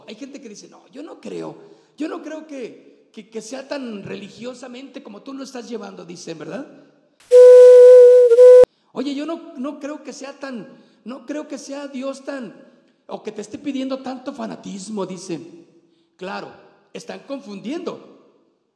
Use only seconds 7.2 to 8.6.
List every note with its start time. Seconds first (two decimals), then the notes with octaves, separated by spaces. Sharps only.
7.32 B4
8.29 A#4
8.37 B4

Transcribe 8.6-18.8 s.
Oye, yo no, no creo que sea tan, no creo que sea Dios tan, o que te esté pidiendo tanto fanatismo, dice. Claro, están confundiendo.